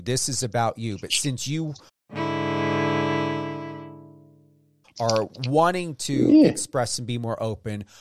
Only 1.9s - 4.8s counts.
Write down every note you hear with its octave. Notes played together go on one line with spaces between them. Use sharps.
G#2 D3 E4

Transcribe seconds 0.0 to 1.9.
This is about you. But since you